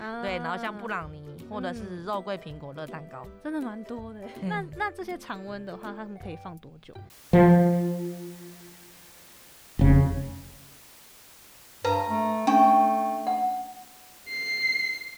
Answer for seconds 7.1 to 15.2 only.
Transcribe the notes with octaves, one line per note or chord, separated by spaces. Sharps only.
F3
F1 C#3
G2 B4 A5 A#5
A3
A3 C#4 D4 G5 C#6
F#5
C7